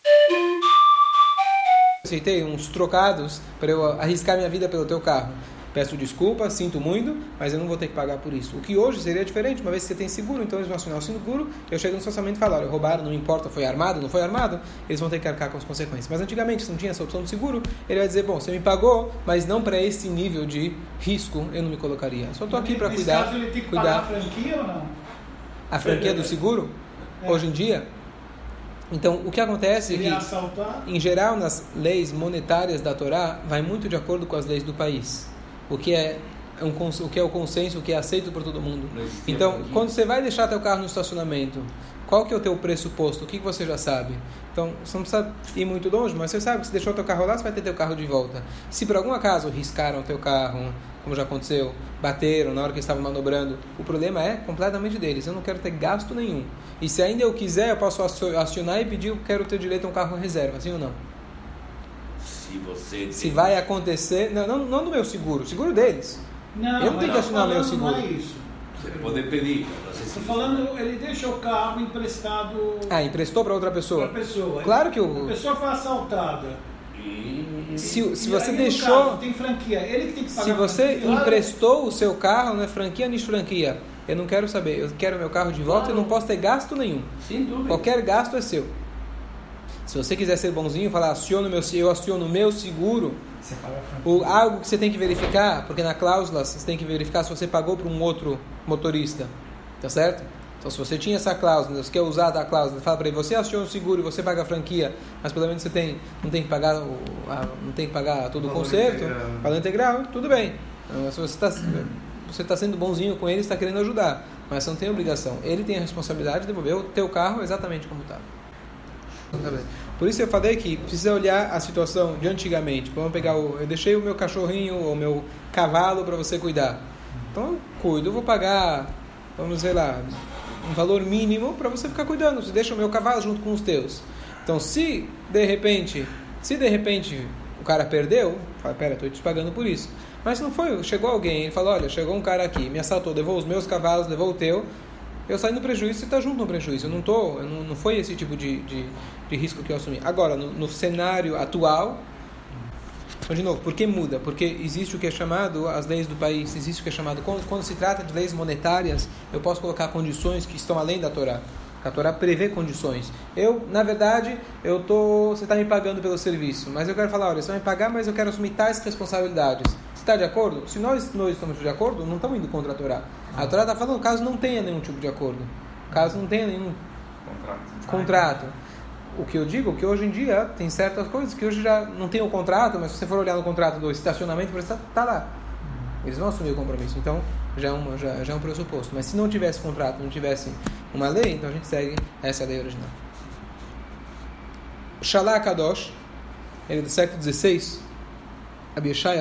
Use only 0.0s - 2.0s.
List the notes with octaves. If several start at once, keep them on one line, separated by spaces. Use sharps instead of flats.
D5
F4
D6
D6
G5
F#5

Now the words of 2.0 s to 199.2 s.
aceitei uns trocados para eu arriscar minha vida pelo teu carro. Peço desculpa, sinto muito, mas eu não vou ter que pagar por isso. O que hoje seria diferente, uma vez que você tem seguro, então eles vão assinar o seguro, eu chego no estacionamento e falo, olha, roubaram, não importa, foi armado, não foi armado, eles vão ter que arcar com as consequências. Mas antigamente, se não tinha essa opção de seguro, ele vai dizer, bom, você me pagou, mas não para esse nível de risco, eu não me colocaria. Só estou aqui para cuidar. Caso ele tem que cuidar. pagar a franquia ou não? A franquia do seguro, é. hoje em dia, então, o que acontece é que, em geral, nas leis monetárias da Torá, vai muito de acordo com as leis do país o que é um, o que é o consenso, o que é aceito por todo mundo. Então, quando você vai deixar teu carro no estacionamento, qual que é o teu pressuposto? O que, que você já sabe? Então, você não precisa ir muito longe, mas você sabe que se deixou teu carro lá, você vai ter teu carro de volta. Se por algum acaso riscaram teu carro, como já aconteceu, bateram na hora que estavam manobrando, o problema é completamente deles. Eu não quero ter gasto nenhum. E se ainda eu quiser, eu posso acionar e pedir, eu quero ter direito a um carro reserva, sim ou não? se você. Se vai acontecer. Não, não, não no meu seguro, seguro deles. Não, eu não tenho que assinar meu seguro. Não é isso. Você pode pedir. Estou falando, ele deixa o carro emprestado. Ah, emprestou para outra pessoa? Para pessoa. Claro que o. A pessoa foi assaltada. Se, se você deixou. Caso, tem franquia, ele que tem que pagar. Se você emprestou o seu carro, não é franquia nem franquia. Eu não quero saber, eu quero meu carro de volta claro. e não posso ter gasto nenhum. Sem dúvida. Qualquer gasto é seu. Se você quiser ser bonzinho, falar aciono meu, eu aciono o meu seguro, o, algo que você tem que verificar, porque na cláusula você tem que verificar se você pagou para um outro motorista, tá certo? Então, se você tinha essa cláusula, você quer usar a cláusula, fala para ele, você aciona o seguro e você paga a franquia, mas pelo menos você tem, não tem que pagar, o, a, não tem que pagar todo o, conserto, valor integral, tudo bem. Então, se você está você está sendo bonzinho com ele, está querendo ajudar, mas você não tem obrigação. Ele tem a responsabilidade de devolver o teu carro exatamente como está. Por isso eu falei que precisa olhar a situação de antigamente. Vamos pegar o, eu deixei o meu cachorrinho ou meu cavalo para você cuidar. Então eu cuido, eu vou pagar, vamos sei lá, um valor mínimo para você ficar cuidando. Você deixa o meu cavalo junto com os teus. Então se de repente, se de repente o cara perdeu, fala, pera, estou te pagando por isso. Mas não foi, chegou alguém, ele falou, olha, chegou um cara aqui, me assaltou, levou os meus cavalos, levou o teu, eu saí no prejuízo e está junto no prejuízo. Eu não tô, eu não, não foi esse tipo de, de, de, risco que eu assumi. Agora, no, no cenário atual, então, de novo, por que muda? Porque existe o que é chamado, as leis do país, existe o que é chamado, quando, quando se trata de leis monetárias, eu posso colocar condições que estão além da Torá. A Torá prevê condições. Eu, na verdade, eu tô, você está me pagando pelo serviço, mas eu quero falar, olha, você vai me pagar, mas eu quero assumir tais responsabilidades. Você está de acordo? Se nós, nós estamos de acordo, não estamos indo contra a Torá. A Torá está falando caso não tenha nenhum tipo de acordo, caso não tenha nenhum contrato. contrato. O que eu digo é que hoje em dia tem certas coisas que hoje já não tem o contrato, mas se você for olhar no contrato do estacionamento, está tá lá. Eles vão assumir o compromisso. Então já é, uma, já, já é um pressuposto. Mas se não tivesse contrato, não tivesse uma lei, então a gente segue essa lei original. Shalá Kadosh, ele é do século XVI, Abishai